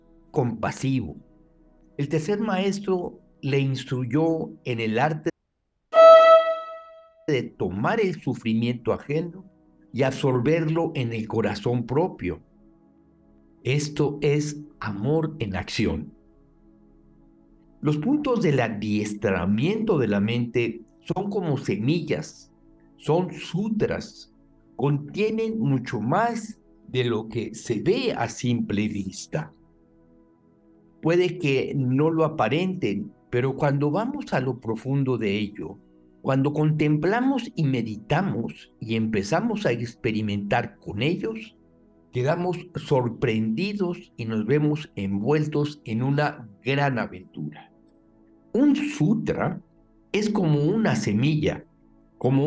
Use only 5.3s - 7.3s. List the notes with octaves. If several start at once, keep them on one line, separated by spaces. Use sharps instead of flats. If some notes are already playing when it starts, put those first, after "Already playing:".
E5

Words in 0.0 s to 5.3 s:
compasivo. El tercer maestro le instruyó en el arte